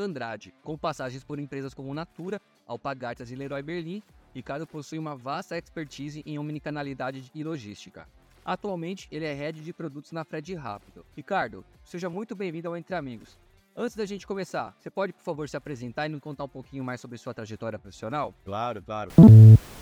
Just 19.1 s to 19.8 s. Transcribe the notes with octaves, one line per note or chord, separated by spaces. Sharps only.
E3
A3
A2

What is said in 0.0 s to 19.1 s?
Andrade. Com passagens por empresas como Natura, Alpagartas e Leroy Berlin, Ricardo possui uma vasta expertise em omnicanalidade e logística. Atualmente, ele é head de produtos na Fred Rápido. Ricardo, seja muito bem-vindo ao Entre Amigos. Antes da gente começar, você pode, por favor, se apresentar e nos contar um pouquinho mais sobre sua trajetória profissional? Claro, claro.